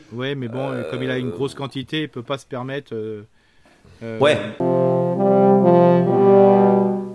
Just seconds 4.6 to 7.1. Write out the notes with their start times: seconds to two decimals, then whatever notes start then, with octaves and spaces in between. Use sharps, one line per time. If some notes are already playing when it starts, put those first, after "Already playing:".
Already playing: C3 F3
5.17 C3 F3 G3
5.62 F3
6.08 B2 G3